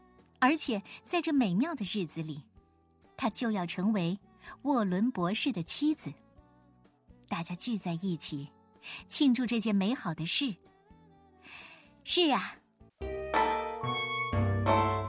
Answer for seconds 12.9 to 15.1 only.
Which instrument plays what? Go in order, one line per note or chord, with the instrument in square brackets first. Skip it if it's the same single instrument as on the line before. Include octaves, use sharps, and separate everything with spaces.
[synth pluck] C2 G4 [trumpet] D#5
[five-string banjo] A#3 A4 B5 [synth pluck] D#6 G6
[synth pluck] B2 [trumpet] C#6
[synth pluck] C2 G2 A#3 [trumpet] D5
[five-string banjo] F#3 A3 E4 [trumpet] C6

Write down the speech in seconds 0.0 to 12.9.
而且在这美妙的日子里，她就要成为沃伦博士的妻子。大家聚在一起，庆祝这件美好的事。是啊，